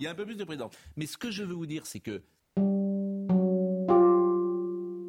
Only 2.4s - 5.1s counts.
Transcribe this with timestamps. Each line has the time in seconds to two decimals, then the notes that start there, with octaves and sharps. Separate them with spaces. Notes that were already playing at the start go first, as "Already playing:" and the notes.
2.57 G3
3.29 F#3
3.89 F4 G4